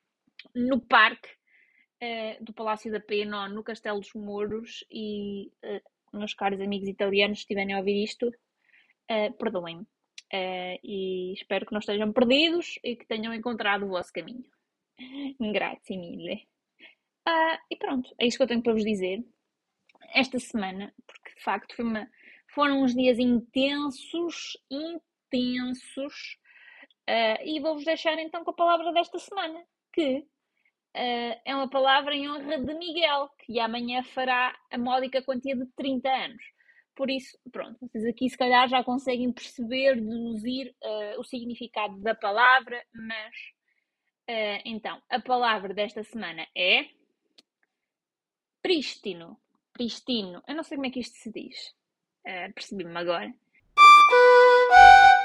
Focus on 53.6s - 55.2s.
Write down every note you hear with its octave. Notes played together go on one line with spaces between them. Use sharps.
D6
B4
F#5 G5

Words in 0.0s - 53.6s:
no parque uh, do Palácio da Pena, ou no Castelo dos Mouros. E, uh, meus caros amigos italianos, se estiverem a ouvir isto, uh, perdoem-me. Uh, e espero que não estejam perdidos e que tenham encontrado o vosso caminho. Grazie mille. Uh, e pronto, é isso que eu tenho para vos dizer esta semana, porque de facto uma, foram uns dias intensos, intensos, uh, e vou-vos deixar então com a palavra desta semana, que uh, é uma palavra em honra de Miguel, que amanhã fará a módica quantia de 30 anos. Por isso, pronto, vocês aqui se calhar já conseguem perceber, deduzir uh, o significado da palavra, mas então, a palavra desta semana é prístino. Pristino. Eu não sei como é que isto se diz. Uh, Percebi-me agora.